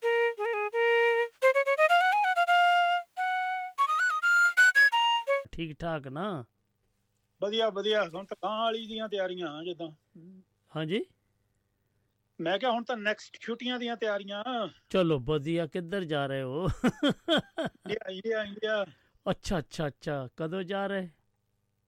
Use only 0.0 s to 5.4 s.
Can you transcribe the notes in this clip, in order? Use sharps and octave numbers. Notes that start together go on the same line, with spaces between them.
A#4
G#4
A#4
G#4
A#4
C5
C#5
C#5
D#5
F5
F#5
G#5
F#5
F5
F5
F#5
C#6
D#6
F#6
D#6
F6
F#6
G#6
A#5
C#5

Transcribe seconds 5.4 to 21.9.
ਠੀਕ ਠਾਕ ਨਾ? ਵਧੀਆ ਵਧੀਆ ਹੁਣ ਤਾਂ ਗਾਂ ਵਾਲੀ ਦੀਆਂ ਤਿਆਰੀਆਂ ਆ ਜਿੱਦਾਂ। ਹਾਂਜੀ? ਮੈਂ ਕਿਹਾ ਹੁਣ ਤਾਂ ਨੈਕਸਟ ਛੁੱਟੀਆਂ ਦੀਆਂ ਤਿਆਰੀਆਂ। ਚਲੋ ਵਧੀਆ ਕਿੱਧਰ ਜਾ ਰਹੇ ਹੋ? ਇੰਡੀਆ ਇੰਡੀਆ ਅੱਛਾ ਅੱਛਾ ਅੱਛਾ ਕਦੋਂ ਜਾ ਰਹੇ?